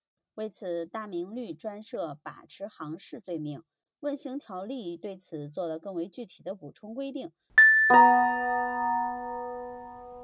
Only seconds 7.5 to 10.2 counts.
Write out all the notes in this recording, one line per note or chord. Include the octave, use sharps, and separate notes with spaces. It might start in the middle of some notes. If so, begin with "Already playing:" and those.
A6
B3 A#5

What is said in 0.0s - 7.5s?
为此，大明律专设把持行市罪名，问刑条例对此做了更为具体的补充规定。